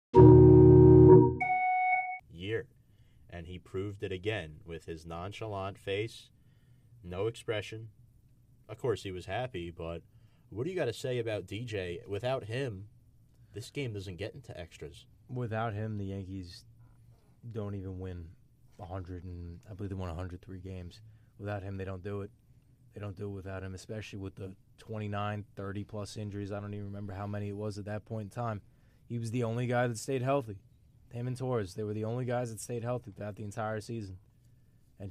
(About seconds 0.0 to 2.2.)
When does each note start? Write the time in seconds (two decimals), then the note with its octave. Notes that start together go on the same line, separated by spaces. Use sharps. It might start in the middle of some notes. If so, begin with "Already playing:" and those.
0.15 E2 B2 D#3 D#4
1.41 F#5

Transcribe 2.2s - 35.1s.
year, and he proved it again with his nonchalant face, no expression. Of course, he was happy, but what do you got to say about DJ? Without him, this game doesn't get into extras. Without him, the Yankees don't even win 100 and I believe they won 103 games. Without him, they don't do it. They don't do it without him, especially with the 29, 30 plus injuries. I don't even remember how many it was at that point in time. He was the only guy that stayed healthy. Him and Torres, they were the only guys that stayed healthy throughout the entire season. And